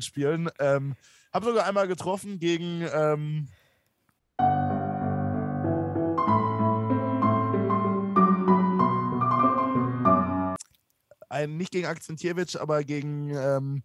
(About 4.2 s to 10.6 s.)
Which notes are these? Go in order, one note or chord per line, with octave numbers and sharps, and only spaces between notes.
G1 F#5
G2
G1
G1
E3
E3
C6
A2 B5
A2
C4
A2 C6
G3
C6
G3
F#3 D6
F#3 B5
B2 C6
B2
D6
C6
C4 D6
C6
B2
F#2 D6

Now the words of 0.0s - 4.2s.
Spielen. Ähm, habe sogar einmal getroffen gegen ähm,